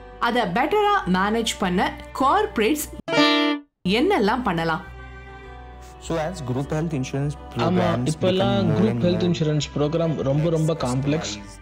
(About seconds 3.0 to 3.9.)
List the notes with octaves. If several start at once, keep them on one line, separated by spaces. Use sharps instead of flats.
D4 E4 A#4